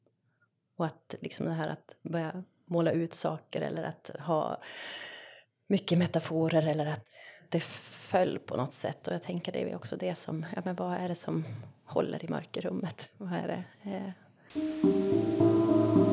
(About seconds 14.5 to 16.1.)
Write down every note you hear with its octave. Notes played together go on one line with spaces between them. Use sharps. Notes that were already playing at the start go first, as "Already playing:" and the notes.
D#4
G3
A2
A2
D#4
G3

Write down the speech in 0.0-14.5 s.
och att liksom det här att börja måla ut saker eller att ha mycket metaforer eller att det föll på något sätt. Och jag tänker det är också det som, ja men vad är det som håller i mörkerrummet? Vad är det? Eh,